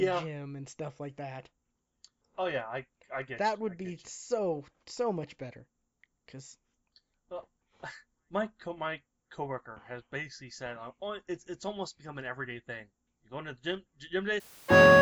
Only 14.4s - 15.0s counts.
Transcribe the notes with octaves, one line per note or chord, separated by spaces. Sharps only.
F#1 E2 B2 G#3 C#5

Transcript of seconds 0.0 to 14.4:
Yeah. gym and stuff like that. Oh yeah, I I get That you. would I be so so much better. Cause Well, my co- my coworker has basically said, uh, oh, it's it's almost become an everyday thing. You going to the gym gym today,